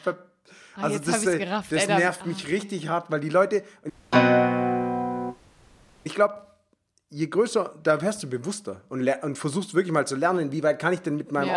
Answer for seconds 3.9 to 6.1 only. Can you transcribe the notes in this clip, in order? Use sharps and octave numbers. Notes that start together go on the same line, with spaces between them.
B2 F#3 B3 C4 F#4 D#5